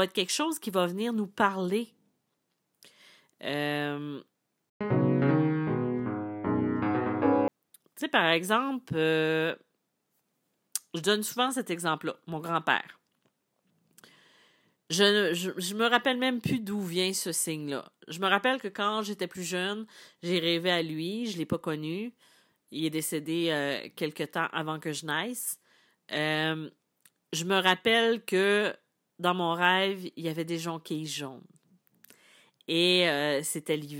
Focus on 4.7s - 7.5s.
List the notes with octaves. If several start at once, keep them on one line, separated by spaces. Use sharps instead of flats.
G#3
C#3 F#3 B3 D#4
C#3
D#3
B2 G#3 B3 F#4
G#2
F#2 B2 G#3 D#4
G#2
B2
G#2
G#2 G#3 C#4 B4